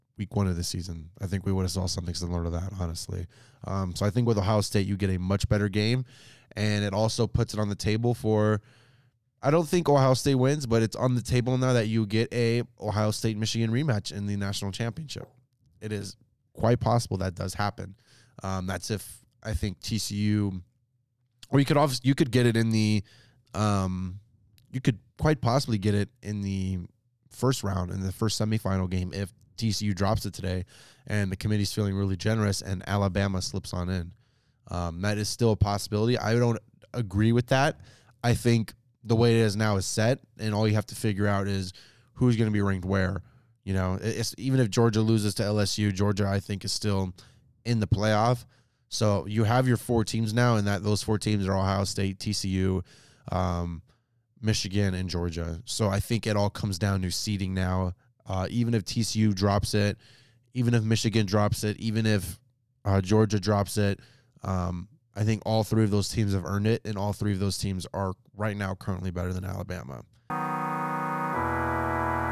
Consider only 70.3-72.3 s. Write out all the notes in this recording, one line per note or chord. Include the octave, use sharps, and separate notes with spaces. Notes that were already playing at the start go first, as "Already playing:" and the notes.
Already playing: D#3 F#3 B3 D#4
E2 B2 A#3 E4 B4